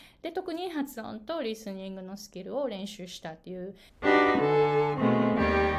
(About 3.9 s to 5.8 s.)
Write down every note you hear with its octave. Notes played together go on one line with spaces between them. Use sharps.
D4 D#4 F#4 G4 B4
D3 A4 G#5
B2 D#3 G#3 A3 B3 C4
D#2 D#3 G3 G4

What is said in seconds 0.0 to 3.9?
で、特に発音とリスニングのスキルを練習したっていう、